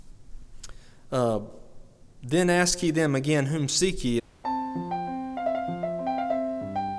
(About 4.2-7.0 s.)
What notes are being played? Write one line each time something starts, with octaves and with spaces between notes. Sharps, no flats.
C4 A5
F3
G5
C4
C4 F5
E5
F5
F3
E5
C4
G5
F5
C4 E5
G2
G5